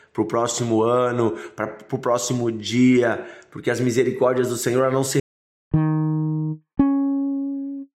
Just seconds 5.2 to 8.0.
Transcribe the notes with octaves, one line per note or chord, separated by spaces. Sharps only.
D#3
C#4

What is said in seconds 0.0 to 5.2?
para o próximo ano, para o próximo dia, porque as misericórdias do Senhor não se